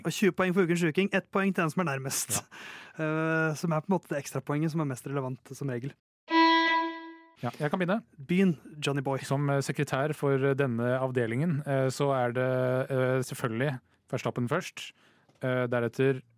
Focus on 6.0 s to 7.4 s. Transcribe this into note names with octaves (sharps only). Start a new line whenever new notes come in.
E4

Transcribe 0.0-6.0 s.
og 20 poeng for ukens sjuking, ett poeng til den som er nærmest. Ja. som er på en måte det ekstrapoenget som er mest relevant, som regel.